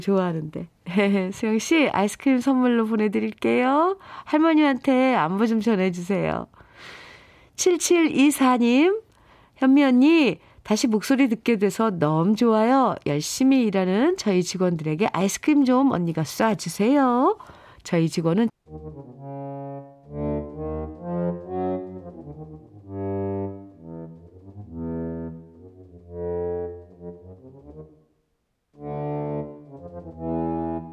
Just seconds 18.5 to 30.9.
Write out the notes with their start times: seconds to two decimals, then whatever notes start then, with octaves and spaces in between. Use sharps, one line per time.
18.68 D#2 D#3
18.80 D#2 D#3
18.92 C#3
19.02 B2
19.14 C#3
20.06 D2 D3
20.52 D#2 D#3
20.97 F2 F3
21.43 F#2 F#3
21.89 F#2 F#3
22.00 F2 F3
22.12 E2 E3
22.23 D2 D3
22.35 D#2 D#3
22.46 D#2 D#3
22.58 A#2
22.69 G#2
22.81 G2
23.72 E2
24.18 F2
24.29 F#2
24.41 G2
24.52 G#2
24.63 E2
25.56 F#2
25.71 F#2
25.86 F2
26.01 F2
26.84 F#2
26.93 F2
27.16 F#2
27.39 C3
27.50 C#3
27.61 D2 D3
27.72 D#2 D#3
28.76 D2 D3
29.68 C#3
29.79 F2 F3
29.90 F2 F3
30.02 E2 E3
30.13 E2 E3